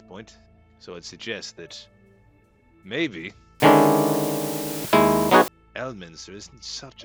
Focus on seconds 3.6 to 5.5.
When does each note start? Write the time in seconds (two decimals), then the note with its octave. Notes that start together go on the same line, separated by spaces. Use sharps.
3.62 D3 D#3 G#3 C#4 D4 E4
4.93 D#2 G#3 E4
5.31 F#3 B3 D#4 F#4 G#4